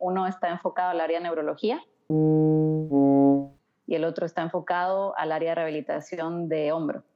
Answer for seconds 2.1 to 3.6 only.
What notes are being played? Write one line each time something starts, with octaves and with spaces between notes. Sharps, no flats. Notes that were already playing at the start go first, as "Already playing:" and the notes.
Already playing: D#3
C#3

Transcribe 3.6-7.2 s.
y el otro está enfocado al área de rehabilitación de hombro.